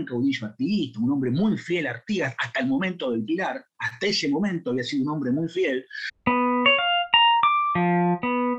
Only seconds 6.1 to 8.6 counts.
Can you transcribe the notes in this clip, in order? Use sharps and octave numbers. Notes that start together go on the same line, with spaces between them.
B3
C#5
F5
A#5
D6
F3
B3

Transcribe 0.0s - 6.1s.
caudillo artiguista, un hombre muy fiel a Artigas hasta el momento del Pilar, hasta ese momento había sido un hombre muy fiel,